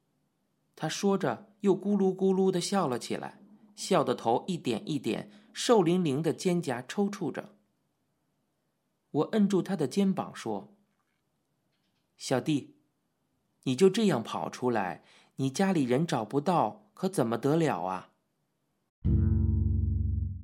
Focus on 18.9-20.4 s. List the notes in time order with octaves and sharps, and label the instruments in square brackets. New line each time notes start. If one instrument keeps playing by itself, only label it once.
[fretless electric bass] C#2 F#2 A2